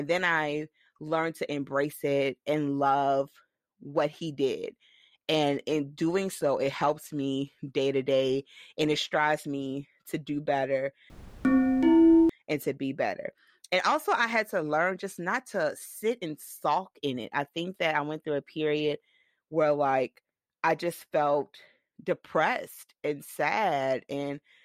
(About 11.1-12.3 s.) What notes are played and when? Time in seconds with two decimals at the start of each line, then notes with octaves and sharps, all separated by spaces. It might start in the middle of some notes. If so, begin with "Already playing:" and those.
11.45 C4
11.83 E4